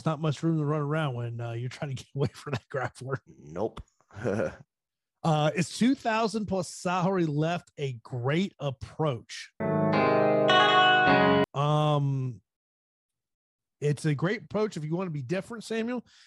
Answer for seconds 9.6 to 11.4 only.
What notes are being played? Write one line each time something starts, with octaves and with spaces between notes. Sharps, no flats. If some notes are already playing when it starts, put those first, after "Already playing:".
Already playing: G#2 D#3 F#3 A3
C3 D#3 G#3
F#4
G#4
F#4
F#2 C#3 G#3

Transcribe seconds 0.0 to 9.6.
not much room to run around when uh, you're trying to get away from that grappler. Nope. Uh, it's 2000 plus salary left. A great approach.